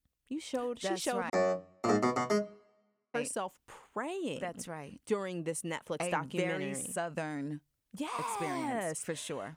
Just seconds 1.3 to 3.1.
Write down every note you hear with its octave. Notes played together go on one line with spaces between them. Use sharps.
F#2
A#2
G#2
B2
B2
G#3